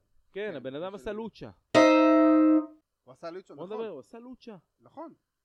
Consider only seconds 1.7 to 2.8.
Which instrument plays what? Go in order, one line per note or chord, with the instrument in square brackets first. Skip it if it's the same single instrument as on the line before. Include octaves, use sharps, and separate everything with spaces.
[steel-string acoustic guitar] D#4 C5 E5